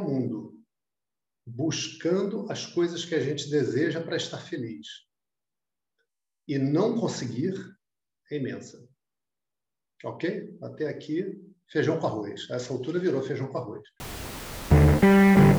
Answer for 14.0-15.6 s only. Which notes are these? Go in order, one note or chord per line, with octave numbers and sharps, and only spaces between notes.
D#2 D3
G3
A1 D3 G3